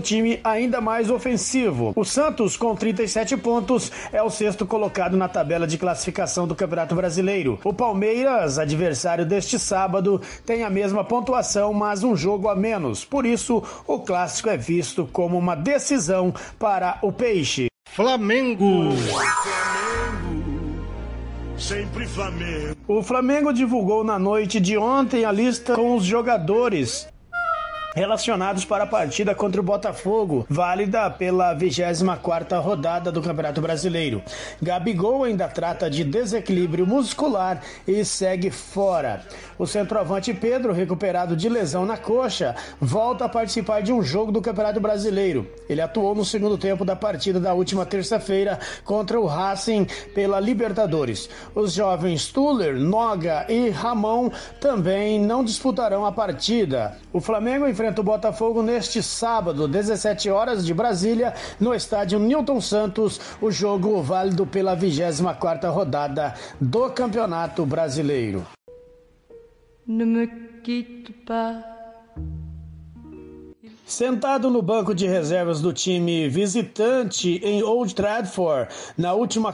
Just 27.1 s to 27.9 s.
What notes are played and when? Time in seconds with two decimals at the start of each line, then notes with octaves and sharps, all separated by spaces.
27.33 F5
27.44 E5
27.54 D#5
27.73 D#5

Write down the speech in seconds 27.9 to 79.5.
relacionados para a partida contra o Botafogo, válida pela 24ª rodada do Campeonato Brasileiro. Gabigol ainda trata de desequilíbrio muscular e segue fora. O centroavante Pedro, recuperado de lesão na coxa, volta a participar de um jogo do Campeonato Brasileiro. Ele atuou no segundo tempo da partida da última terça-feira contra o Racing pela Libertadores. Os jovens Tuller, Noga e Ramon também não disputarão a partida. O Flamengo enfrenta o Botafogo neste sábado, 17 horas de Brasília, no estádio Newton Santos, o jogo válido pela 24ª rodada do Campeonato Brasileiro. Me pas. Sentado no banco de reservas do time visitante em Old Trafford na última